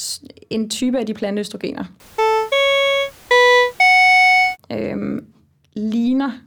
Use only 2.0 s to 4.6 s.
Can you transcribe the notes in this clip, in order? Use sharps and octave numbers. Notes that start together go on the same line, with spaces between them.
A4
C#5
B4
F#5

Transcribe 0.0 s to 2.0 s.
en type af de planteøstrogener